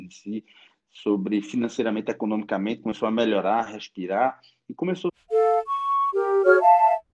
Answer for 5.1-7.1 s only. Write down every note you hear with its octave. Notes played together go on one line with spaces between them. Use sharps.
A4 F5
C#6
G4 A#4
F#4 G#4 C#5 F6
E5 F5 A5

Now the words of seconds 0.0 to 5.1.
em si, sobre financeiramente, economicamente, começou a melhorar, a respirar, e começou